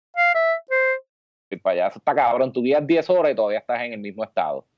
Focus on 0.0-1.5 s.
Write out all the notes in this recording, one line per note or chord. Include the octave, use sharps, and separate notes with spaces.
F5
E5
C5